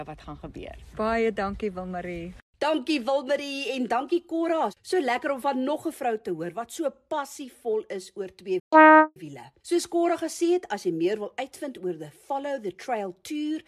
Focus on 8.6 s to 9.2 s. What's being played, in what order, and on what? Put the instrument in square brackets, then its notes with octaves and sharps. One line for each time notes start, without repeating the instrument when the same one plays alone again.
[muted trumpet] D#4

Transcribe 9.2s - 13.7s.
wiele. Soos Cora gesê het, as jy meer wil uitvind oor the Follow the Trail Tour,